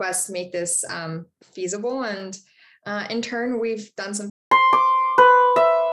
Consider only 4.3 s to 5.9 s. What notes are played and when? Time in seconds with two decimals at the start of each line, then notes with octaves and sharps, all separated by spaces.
4.51 C6
4.73 D6
5.18 B4
5.56 E5